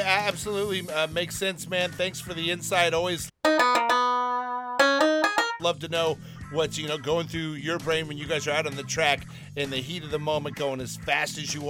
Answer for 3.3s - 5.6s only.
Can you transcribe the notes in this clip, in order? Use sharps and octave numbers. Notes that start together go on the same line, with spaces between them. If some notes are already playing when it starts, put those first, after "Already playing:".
D#4
B3
A#3
B3
C#4
D#4
G#4
A#4